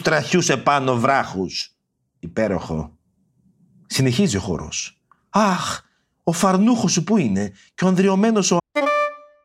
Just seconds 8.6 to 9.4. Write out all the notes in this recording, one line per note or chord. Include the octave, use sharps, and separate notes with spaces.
D4
C#4
D5